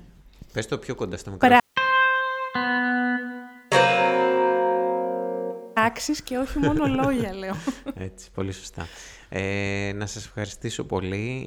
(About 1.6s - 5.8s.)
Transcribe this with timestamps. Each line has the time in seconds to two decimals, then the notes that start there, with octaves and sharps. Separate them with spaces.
1.77 C5
2.55 B3
3.72 F#3 A#3 C4 B4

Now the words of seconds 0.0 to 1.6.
Πες το πιο κοντά στο μικρόφωνο.